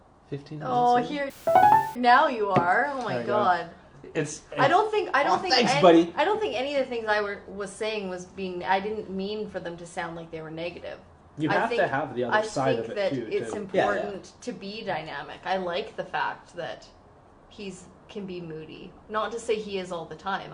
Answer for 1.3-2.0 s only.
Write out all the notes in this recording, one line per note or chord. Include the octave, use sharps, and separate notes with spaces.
E5
F#5
G#5
A5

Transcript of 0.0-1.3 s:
15 minutes Oh, ago? here